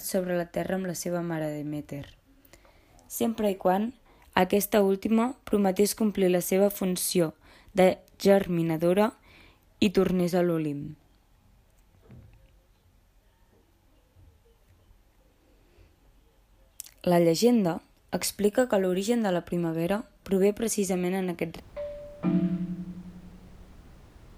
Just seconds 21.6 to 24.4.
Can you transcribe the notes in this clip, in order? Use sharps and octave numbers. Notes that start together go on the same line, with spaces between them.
D5
D3 F3 F#3 A#3 D4 E4